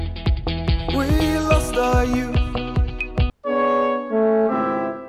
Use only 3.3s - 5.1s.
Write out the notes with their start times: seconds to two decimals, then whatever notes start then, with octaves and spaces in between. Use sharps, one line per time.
3.46 B3 D4 G#4 C#5
4.11 A3 C#4
4.49 G#1 C#2 C4 E4 G4 E5